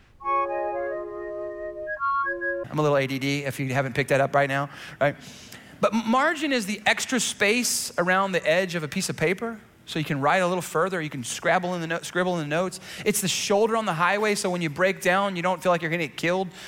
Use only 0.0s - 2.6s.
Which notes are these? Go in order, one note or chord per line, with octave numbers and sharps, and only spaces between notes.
F4 G#4 C#5 G#5 C#6
D#5 G#5
C#5 F5
D#5
D#5
D#5
G#6
C#6 F6
F4 C#5 G#6
G#6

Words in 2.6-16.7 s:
I'm a little ADD if you haven't picked that up right now, right? But margin is the extra space around the edge of a piece of paper so you can write a little further, you can scribble in the no- scribble in the notes. It's the shoulder on the highway, so when you break down, you don't feel like you're going to get killed.